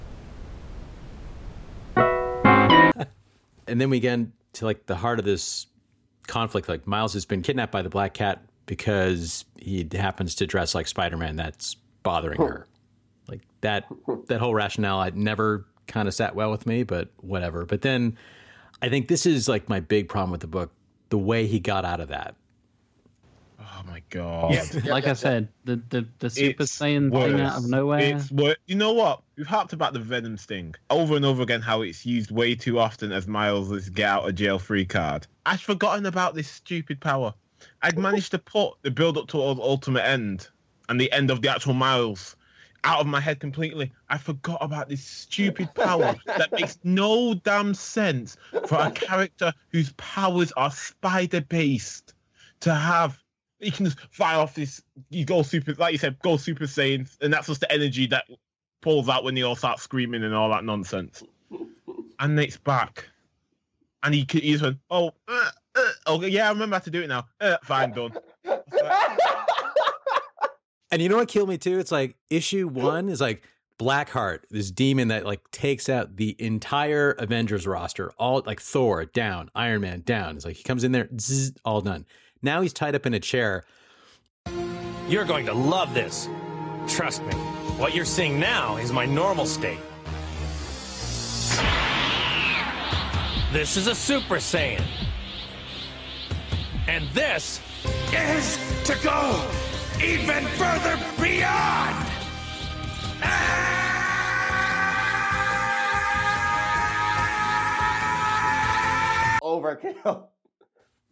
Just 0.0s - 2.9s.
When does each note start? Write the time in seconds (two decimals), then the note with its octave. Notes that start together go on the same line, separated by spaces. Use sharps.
1.97 F#4 B4 E5
2.45 G#2 C4 C#4 F#4
2.70 E3 C4 D#4 B5 A#6